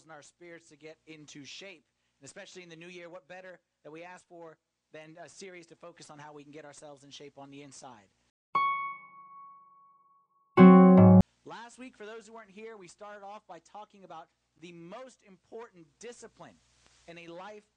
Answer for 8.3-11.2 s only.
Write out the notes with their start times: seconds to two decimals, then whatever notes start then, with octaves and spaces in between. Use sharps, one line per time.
8.55 C#6
10.57 F#3 C4 F#4
10.97 G#2